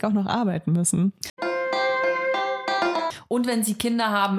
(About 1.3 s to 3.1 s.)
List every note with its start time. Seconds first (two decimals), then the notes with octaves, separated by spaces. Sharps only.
1.42 F4 C5
1.73 G4
2.03 F4
2.34 G4
2.68 G4
2.82 F4
2.95 E4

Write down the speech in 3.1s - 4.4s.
Und wenn sie Kinder haben